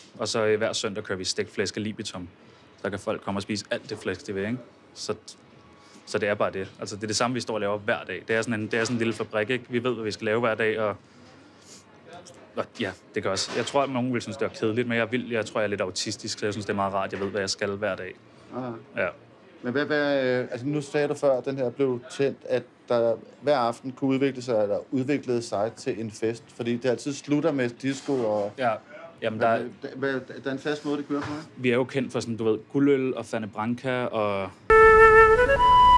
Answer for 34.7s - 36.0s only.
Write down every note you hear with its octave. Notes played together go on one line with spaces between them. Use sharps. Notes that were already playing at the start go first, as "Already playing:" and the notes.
Already playing: A4
B4
C#5
B5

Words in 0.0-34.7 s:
Og så hver søndag kører vi stegt flæsk og libitum. Så kan folk komme og spise alt det flæsk, de vil, ikke? Så, så det er bare det. Altså, det er det samme, vi står og laver hver dag. Det er sådan en, det er sådan en lille fabrik, ikke? Vi ved, hvad vi skal lave hver dag, og og ja, det gør også. Jeg tror, at nogen vil synes, det er kedeligt, men jeg, vil, jeg tror, jeg er lidt autistisk, så jeg synes, det er meget rart, jeg ved, hvad jeg skal hver dag. Ah. Ja. Men hvad, hvad, øh, altså nu sagde du før, at den her blev tændt, at der hver aften kunne udvikle sig, eller udviklede sig til en fest. Fordi det altid slutter med disco, og ja. Jamen, der, der, der, der er en fast måde, det kører på. vi er jo kendt for sådan, du ved, guldøl og Fanny Branca, og,